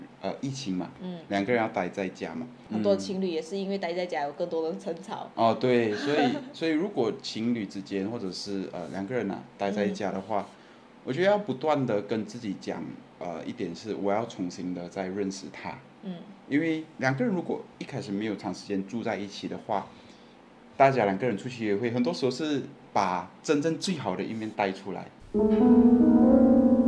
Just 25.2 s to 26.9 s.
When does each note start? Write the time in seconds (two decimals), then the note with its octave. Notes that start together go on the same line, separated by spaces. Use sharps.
25.34 G#3
25.39 A3
25.60 B3
25.68 A#3
26.00 D#4
26.09 A#3
26.16 B3
26.22 C4
26.31 C#4